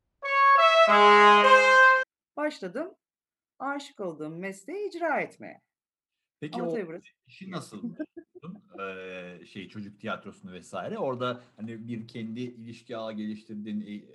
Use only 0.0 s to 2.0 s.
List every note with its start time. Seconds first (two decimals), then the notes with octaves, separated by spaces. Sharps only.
0.24 C#5
0.57 E5
0.88 G#3
1.43 C5